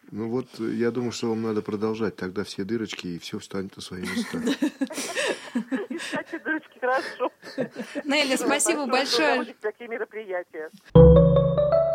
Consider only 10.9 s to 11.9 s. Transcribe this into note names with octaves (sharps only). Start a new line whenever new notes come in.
C#2 C#3 E3 B4
C#5
C#5
D5
E5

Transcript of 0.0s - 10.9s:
Ну вот, я думаю, что вам надо продолжать, тогда все дырочки, и все встанет на свои места. Искать дырочки, хорошо. Нелли, спасибо большое. Такие мероприятия.